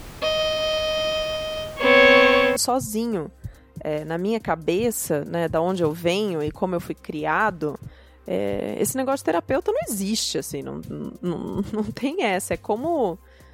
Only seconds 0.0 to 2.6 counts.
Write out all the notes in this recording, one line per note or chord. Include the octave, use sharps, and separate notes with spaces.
D#5
B3 C4 C#5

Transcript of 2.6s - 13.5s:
sozinho. É, na minha cabeça, né, da onde eu venho e como eu fui criado, é, esse negócio de terapeuta não existe, assim, não, não, não tem essa. É como